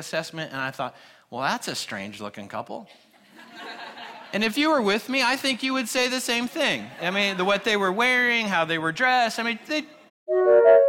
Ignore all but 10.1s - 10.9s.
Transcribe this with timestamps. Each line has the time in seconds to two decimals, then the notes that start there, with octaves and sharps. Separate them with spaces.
10.28 F#4 D#5
10.46 A#4 D5
10.63 C#5 E5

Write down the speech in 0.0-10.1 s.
assessment, and I thought, well, that's a strange looking couple. and if you were with me, I think you would say the same thing. I mean, the, what they were wearing, how they were dressed, I mean, they,